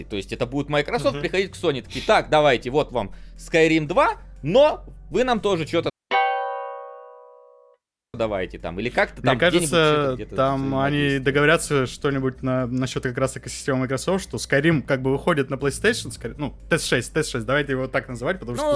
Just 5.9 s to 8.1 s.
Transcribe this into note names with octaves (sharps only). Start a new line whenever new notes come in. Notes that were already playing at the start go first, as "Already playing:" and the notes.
B4 C#5 D#5 G5